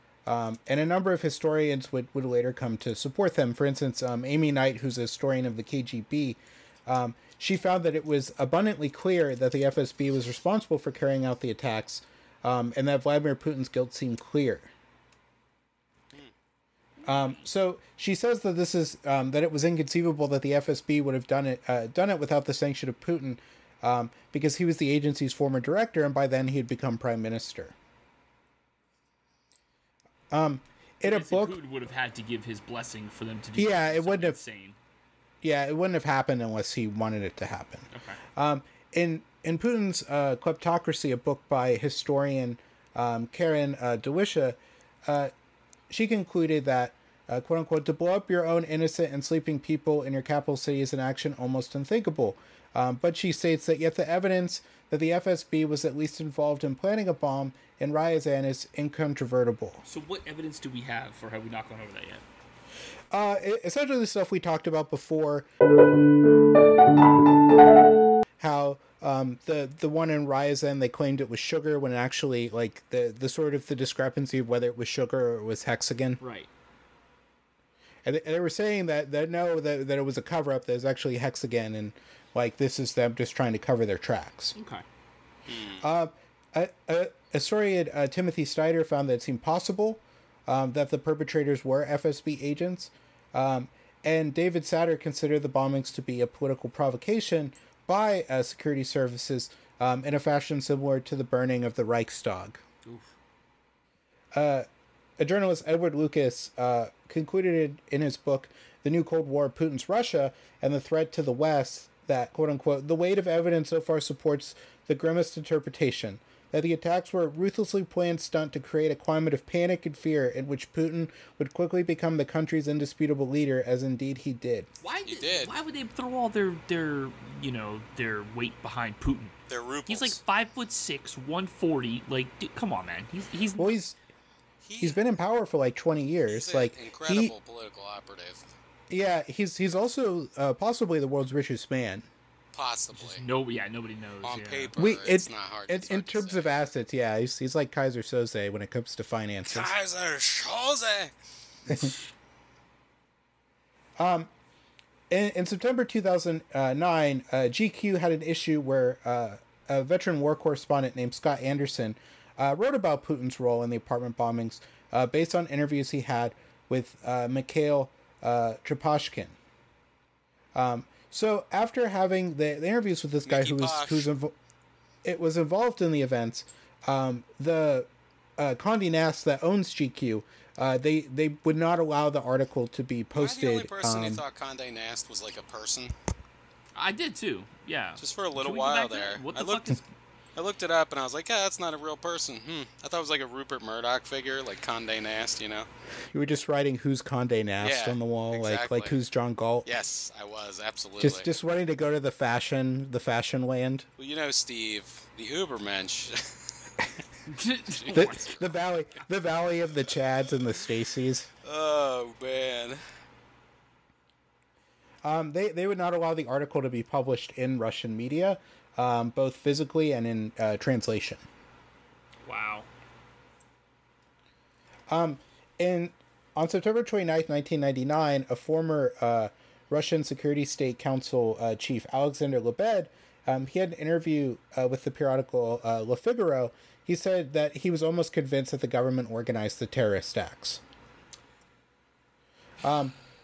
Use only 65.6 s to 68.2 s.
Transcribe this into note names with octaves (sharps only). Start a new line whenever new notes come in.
D3 B4
A4
B4
D3
A3
A3 D5
F#5
D3
A5
B5
D3
A5
A3 A5
F#5
E5
F#5
A3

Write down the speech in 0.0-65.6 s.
Um, and a number of historians would, would later come to support them. For instance, um, Amy Knight, who's a historian of the KGB, um, she found that it was abundantly clear that the FSB was responsible for carrying out the attacks, um, and that Vladimir Putin's guilt seemed clear. Um, so she says that this is um, that it was inconceivable that the FSB would have done it uh, done it without the sanction of Putin, um, because he was the agency's former director, and by then he had become prime minister. Um, in a book, Putin would have had to give his blessing for them to do. Yeah, it wouldn't have- Insane. yeah, it wouldn't have happened unless he wanted it to happen. Okay. Um, in in Putin's uh, Kleptocracy, a book by historian um, Karen uh, Dawisha, uh, she concluded that, uh, quote unquote, to blow up your own innocent and sleeping people in your capital city is an action almost unthinkable. Um, but she states that yet the evidence that the FSB was at least involved in planning a bomb in Ryazan is incontrovertible. So, what evidence do we have, or have we not gone over that yet? Uh, essentially the stuff we talked about before.